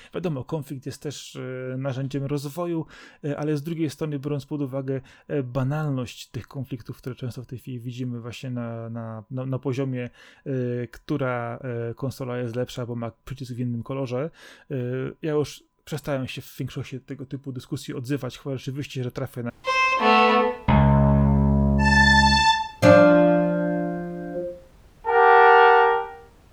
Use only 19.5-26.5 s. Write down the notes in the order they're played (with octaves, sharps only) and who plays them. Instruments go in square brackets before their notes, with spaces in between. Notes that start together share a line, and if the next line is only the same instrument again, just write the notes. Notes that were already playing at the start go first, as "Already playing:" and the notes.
[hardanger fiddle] C5
A3 B3
[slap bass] C#2
[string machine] A5
[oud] F3 D4
[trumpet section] G4 A#4 F#5 A5